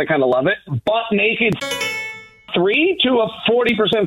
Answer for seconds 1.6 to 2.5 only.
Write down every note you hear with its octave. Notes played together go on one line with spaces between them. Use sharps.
C#4
B4
A4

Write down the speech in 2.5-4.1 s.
three to a 40%